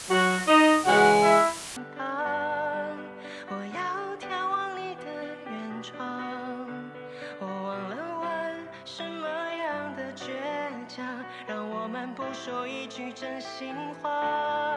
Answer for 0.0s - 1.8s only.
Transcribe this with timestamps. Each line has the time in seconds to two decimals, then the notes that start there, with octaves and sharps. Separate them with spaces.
0.10 F#3 F#4
0.48 D#4 D#5
0.85 C#3 E3 G#3 F#4 F#5
1.22 E4 E5